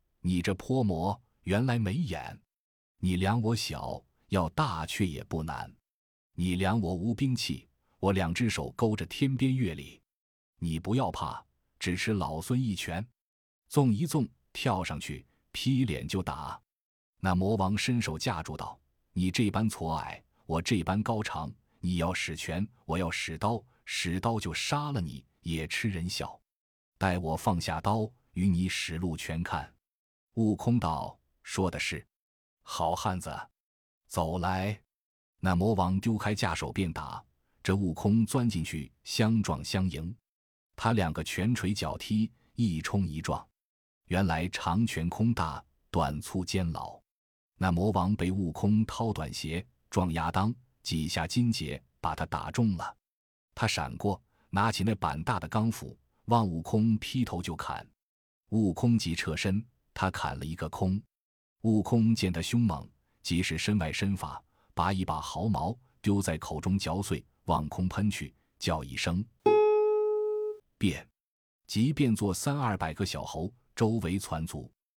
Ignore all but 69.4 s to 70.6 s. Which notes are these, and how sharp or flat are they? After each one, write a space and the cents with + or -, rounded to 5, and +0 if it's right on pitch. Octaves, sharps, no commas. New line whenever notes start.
G#4 +35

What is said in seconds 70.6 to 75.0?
变。即变作三二百个小猴，周围攒足。